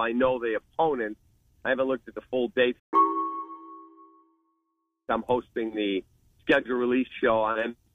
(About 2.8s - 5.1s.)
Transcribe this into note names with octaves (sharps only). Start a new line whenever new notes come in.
E4 G4 A#5 C#6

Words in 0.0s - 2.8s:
I know the opponents. I haven't looked at the full dates.